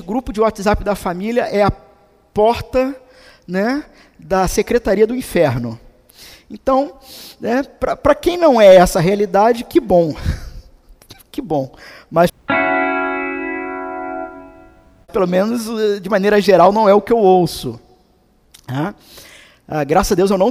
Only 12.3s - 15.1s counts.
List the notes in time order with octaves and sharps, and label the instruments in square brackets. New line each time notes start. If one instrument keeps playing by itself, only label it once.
[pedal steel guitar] C#4 E4 F#4